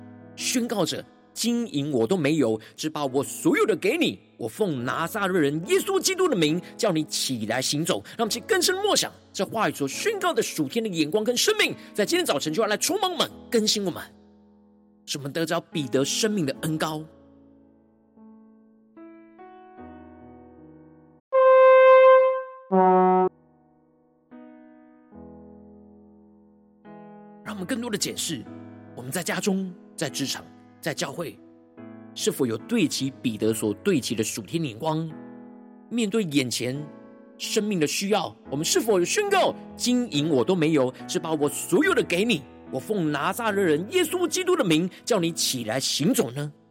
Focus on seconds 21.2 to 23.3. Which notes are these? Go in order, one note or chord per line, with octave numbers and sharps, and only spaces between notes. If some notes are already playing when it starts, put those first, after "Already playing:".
C5
F#3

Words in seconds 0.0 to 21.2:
宣告着：金银我都没有，只把我所有的给你。我奉拿撒勒人耶稣基督的名，叫你起来行走。让我们去更深默想这话语所宣告的属天的眼光跟生命，在今天早晨就要来充满我们、更新我们，使我们得着彼得生命的恩膏。